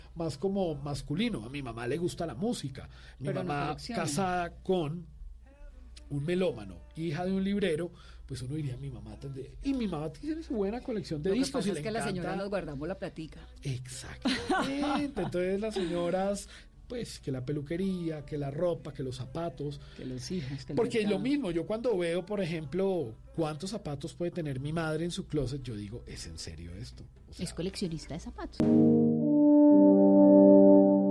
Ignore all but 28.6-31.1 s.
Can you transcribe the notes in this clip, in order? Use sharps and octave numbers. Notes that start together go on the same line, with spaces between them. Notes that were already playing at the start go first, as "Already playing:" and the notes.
Already playing: G#2 D#3 A#3
D4
C3 G3 C4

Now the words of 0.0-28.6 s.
más como masculino. A mi mamá le gusta la música. Mi Pero mamá casada con un melómano, hija de un librero, pues uno diría, mi mamá tendría... Y mi mamá tiene su buena colección de Lo que discos. pasa y es le que la señora encanta- nos guardamos la platica. Exactamente. Entonces las señoras, pues que la peluquería, que la ropa, que los zapatos. Que los hijos. que Porque mercado. lo mismo, yo cuando veo, por ejemplo, cuántos zapatos puede tener mi madre en su closet, yo digo, ¿es en serio esto? O sea, Es coleccionista de zapatos.